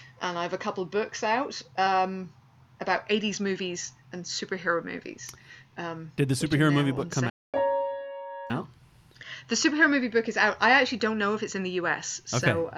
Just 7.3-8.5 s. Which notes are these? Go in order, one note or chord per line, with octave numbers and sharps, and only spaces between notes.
C#5 A#5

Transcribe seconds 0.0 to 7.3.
and I have a couple books out um, about 80s movies and superhero movies. Um, Did the superhero movie book come sale.